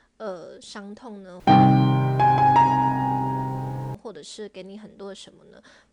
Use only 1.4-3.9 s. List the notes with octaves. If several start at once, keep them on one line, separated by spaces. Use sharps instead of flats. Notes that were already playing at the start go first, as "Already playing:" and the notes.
C3 D#3 G3 G5
G#5
G#5
A#5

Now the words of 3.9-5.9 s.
或者是给你很多什么呢？